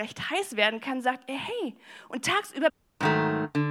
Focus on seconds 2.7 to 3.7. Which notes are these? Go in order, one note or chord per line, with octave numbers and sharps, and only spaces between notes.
G#2 D#3 F#3 A3
D3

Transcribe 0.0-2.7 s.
recht heiß werden kann, sagt er, hey, und tagsüber